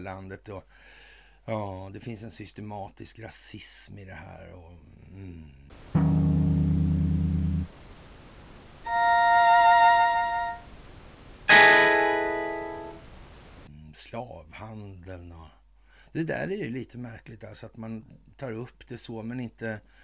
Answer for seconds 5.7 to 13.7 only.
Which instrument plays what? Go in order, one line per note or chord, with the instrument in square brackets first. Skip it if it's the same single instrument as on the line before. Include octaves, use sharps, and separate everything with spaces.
[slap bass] E2 D#3 F#3 C#4
[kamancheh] F5 A#5
[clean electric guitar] E4 G#4 A4 B4 D#5 G#5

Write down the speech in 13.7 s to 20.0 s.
slavhandeln och det där är ju lite märkligt alltså att man tar upp det så men inte